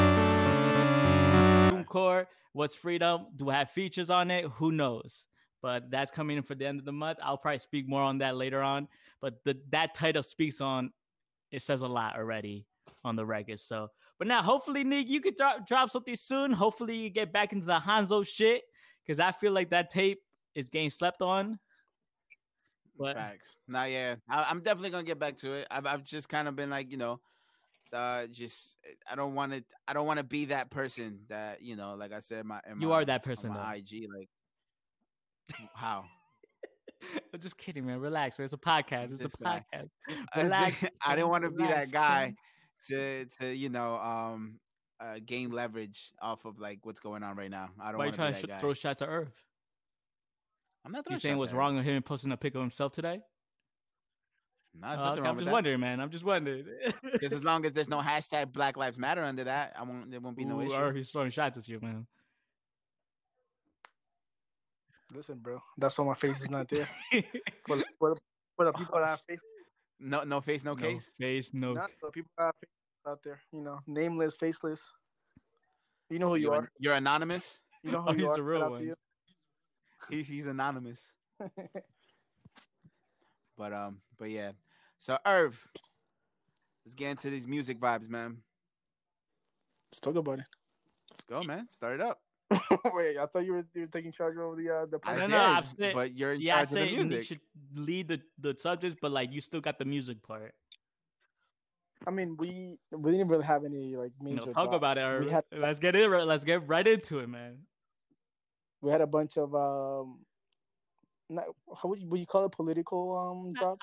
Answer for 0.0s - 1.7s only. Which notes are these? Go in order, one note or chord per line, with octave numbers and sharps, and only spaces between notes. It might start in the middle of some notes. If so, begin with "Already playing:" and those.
Already playing: F#2 D4
A3
C#3
C#3
F#2
F#3